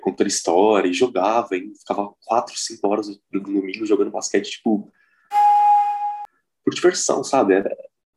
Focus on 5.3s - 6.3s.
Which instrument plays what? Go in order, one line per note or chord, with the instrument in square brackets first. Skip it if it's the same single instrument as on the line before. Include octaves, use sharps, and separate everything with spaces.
[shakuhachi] G#5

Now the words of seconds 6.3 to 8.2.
por diversão, sabe? Era...